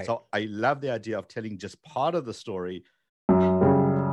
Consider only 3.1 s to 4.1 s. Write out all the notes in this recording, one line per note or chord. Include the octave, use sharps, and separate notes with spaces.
F#2
C#3 G3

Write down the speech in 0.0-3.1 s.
So I love the idea of telling just part of the story,